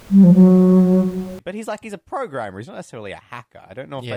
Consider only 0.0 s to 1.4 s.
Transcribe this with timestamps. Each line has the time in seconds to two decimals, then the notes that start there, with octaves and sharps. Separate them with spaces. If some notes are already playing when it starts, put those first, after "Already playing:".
0.11 G3
0.24 F3
0.34 F#3